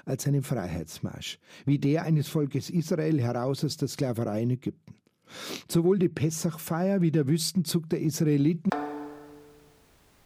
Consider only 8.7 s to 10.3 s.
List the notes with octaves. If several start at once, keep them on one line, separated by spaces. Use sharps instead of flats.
D3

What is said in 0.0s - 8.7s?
als einen Freiheitsmarsch, wie der eines Volkes Israel heraus aus der Sklaverei in Ägypten. Sowohl die Pessachfeier wie der Wüstenzug der Israeliten,